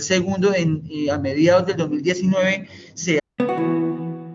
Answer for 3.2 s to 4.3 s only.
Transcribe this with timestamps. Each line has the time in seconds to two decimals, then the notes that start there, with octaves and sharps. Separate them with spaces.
3.40 B3
3.49 F#4
3.58 E3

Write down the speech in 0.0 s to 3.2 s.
segundo en, a mediados del 2019, se